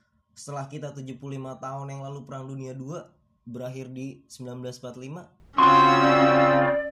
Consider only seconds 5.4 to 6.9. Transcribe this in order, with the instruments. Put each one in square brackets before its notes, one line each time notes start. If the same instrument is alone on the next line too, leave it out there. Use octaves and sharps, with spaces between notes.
[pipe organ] C#3 C4 F4 [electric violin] C#4 E6 [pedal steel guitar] F#4 C6 C#6
[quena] D5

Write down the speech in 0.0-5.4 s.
setelah kita 75 tahun yang lalu perang dunia 2 berakhir di 1945